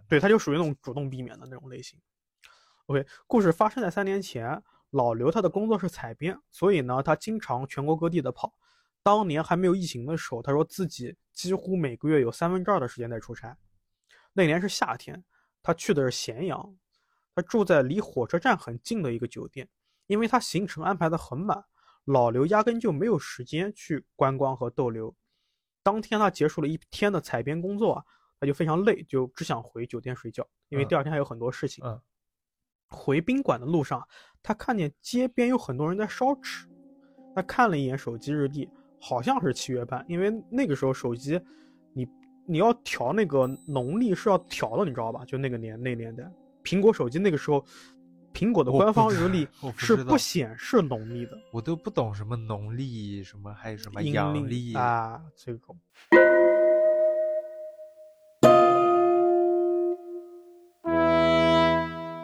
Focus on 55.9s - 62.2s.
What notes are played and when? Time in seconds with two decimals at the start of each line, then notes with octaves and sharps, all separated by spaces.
56.12 F4 F#4 C5 D#5
58.43 F4 D#5
60.87 E2 E4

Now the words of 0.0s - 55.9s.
对，他就属于那种主动避免的那种类型。OK，故事发生在三年前，老刘他的工作是采编，所以呢，他经常全国各地的跑。当年还没有疫情的时候，他说自己几乎每个月有三分之二的时间在出差。那年是夏天，他去的是咸阳，他住在离火车站很近的一个酒店，因为他行程安排的很满，老刘压根就没有时间去观光和逗留。当天他结束了一天的采编工作啊，他就非常累，就只想回酒店睡觉，因为嗯第二天还有很多事情。嗯，回宾馆的路上，他看见街边有很多人在烧纸，他看了一眼手机日历，好像是七月半，因为那个时候手机，你你要调那个农历是要调的，你知道吧？就那个年那年代，苹果手机那个时候，苹果的官方日历是不显示农历的，我都不懂什么农历，什么还有什么阴阳历历，啊，这种。